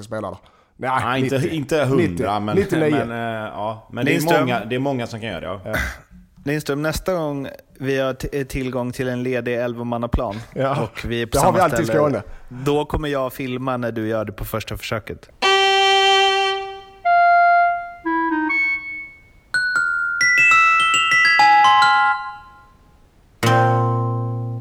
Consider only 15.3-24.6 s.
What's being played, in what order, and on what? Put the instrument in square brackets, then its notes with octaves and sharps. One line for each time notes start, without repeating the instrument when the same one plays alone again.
[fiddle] G4
[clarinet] F5
E4
D#4
C#6
[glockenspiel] F#6
F6
B6
E7
E6
G7
F7
B6
G#6
G#5
C6
F6
[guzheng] A#2 C4